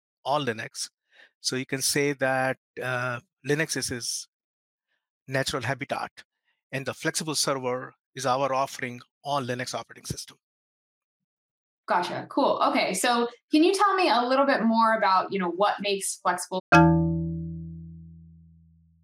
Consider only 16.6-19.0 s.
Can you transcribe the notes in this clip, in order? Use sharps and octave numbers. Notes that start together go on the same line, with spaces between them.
E2 E3 E4 A5 G#6